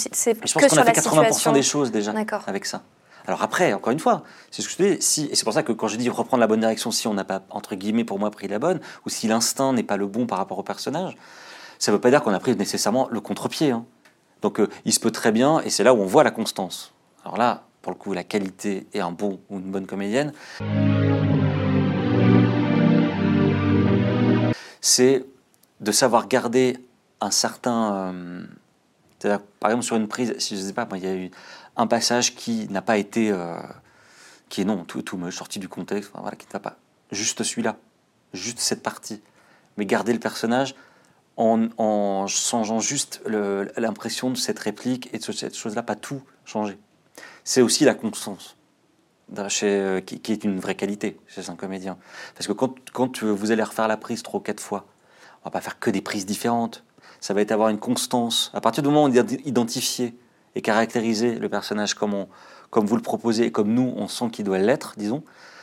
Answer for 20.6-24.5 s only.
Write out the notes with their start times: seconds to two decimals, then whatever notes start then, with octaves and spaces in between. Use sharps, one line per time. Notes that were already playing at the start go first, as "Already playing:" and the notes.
Already playing: G#2 D#3 G#3 C#4
21.10 G2 D3 G3 C4
21.75 A#2 F#3 B3 D4 G4
22.38 E3 G3 A#3 D4
23.03 G2 D3 G3 A#3 D4
23.67 A#2 G3 B3 D#4